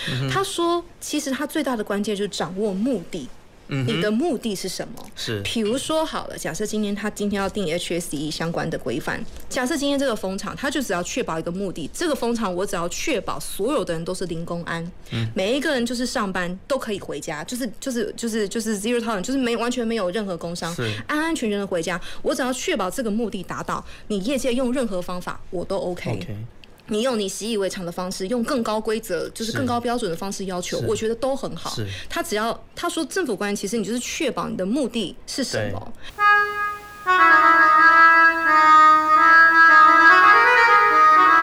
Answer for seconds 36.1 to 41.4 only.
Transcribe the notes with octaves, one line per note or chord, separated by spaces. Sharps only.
G#4
F#4
E4
D#4
E4
D#4
E4
D#4
D#4
E4
E4
D#4
E4
E4
F#4
G#4
A#4
B4
A#4
G#4
D#4
F#4
E4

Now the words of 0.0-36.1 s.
他说，其实他最大的关键就是掌握目的。你的目的是什么？是，比如说好了，假设今天他今天要定 HSE 相关的规范，假设今天这个风场，他就只要确保一个目的，这个风场我只要确保所有的人都是零工安，嗯，每一个人就是上班都可以回家，就是就是就是就是 zero tolerance，就是没完全没有任何工伤，安安全全的回家，我只要确保这个目的达到，你业界用任何方法我都 OK。Okay. 你用你习以为常的方式，用更高规则，就是更高标准的方式要求，我觉得都很好。他只要他说政府官员，其实你就是确保你的目的是什么，